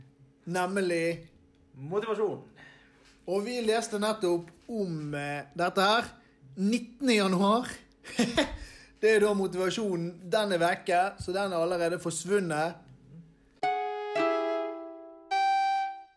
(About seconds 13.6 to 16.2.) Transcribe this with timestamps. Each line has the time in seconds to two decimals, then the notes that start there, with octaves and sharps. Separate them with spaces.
13.63 G#4 F#5
14.15 E4 G4 E5
15.31 G5